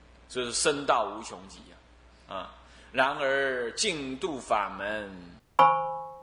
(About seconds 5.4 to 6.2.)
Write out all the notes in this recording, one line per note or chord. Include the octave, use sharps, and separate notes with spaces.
C5 G#5 B5 C#6 E6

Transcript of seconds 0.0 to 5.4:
就是生道无穷极呀，啊。然而净度法门，